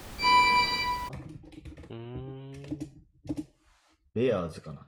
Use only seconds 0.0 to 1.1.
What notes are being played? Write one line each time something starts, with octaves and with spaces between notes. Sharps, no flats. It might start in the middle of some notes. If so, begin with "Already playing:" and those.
B5 D7